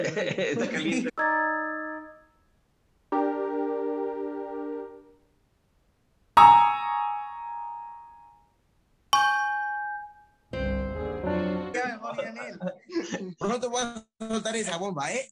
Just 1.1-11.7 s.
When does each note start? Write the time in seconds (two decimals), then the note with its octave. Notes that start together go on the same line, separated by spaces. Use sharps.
1.18 D#4 D5 E6 G#6 A6
3.12 D4 G4 A#4
6.37 G#5 A#5 C#6 D#6 E6
9.13 G#5 C#6 G6
10.53 G1 C2 G2 C4 C5
10.93 D#2 D3 G#4
11.23 F2 F#3 D4 F4 F#4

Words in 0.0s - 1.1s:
está caliente.